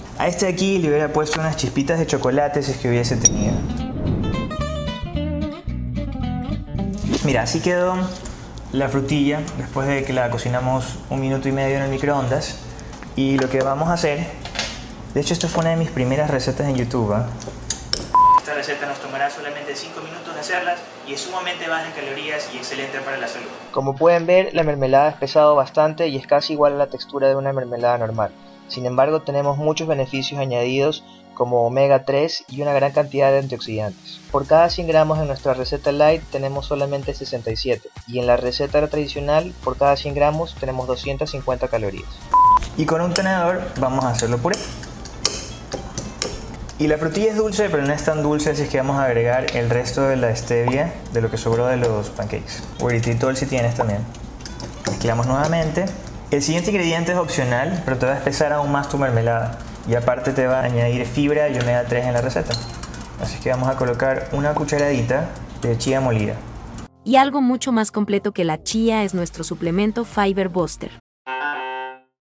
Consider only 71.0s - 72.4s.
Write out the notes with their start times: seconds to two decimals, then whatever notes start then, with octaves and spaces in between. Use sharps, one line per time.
71.27 C3
71.41 D3
71.54 C3